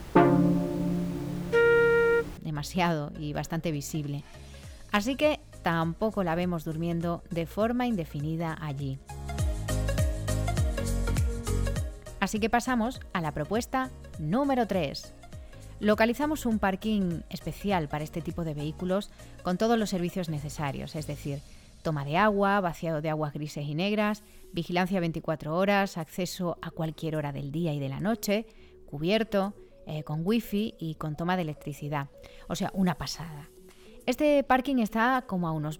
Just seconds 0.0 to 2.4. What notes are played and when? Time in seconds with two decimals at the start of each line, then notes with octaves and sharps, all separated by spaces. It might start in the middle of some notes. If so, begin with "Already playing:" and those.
0.15 C#3 F3 D4
1.53 A#4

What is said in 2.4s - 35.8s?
demasiado y bastante visible. Así que tampoco la vemos durmiendo de forma indefinida allí. Así que pasamos a la propuesta número 3. Localizamos un parking especial para este tipo de vehículos con todos los servicios necesarios, es decir, toma de agua, vaciado de aguas grises y negras, vigilancia 24 horas, acceso a cualquier hora del día y de la noche, cubierto, eh, con wifi y con toma de electricidad. O sea, una pasada. Este parking está como a unos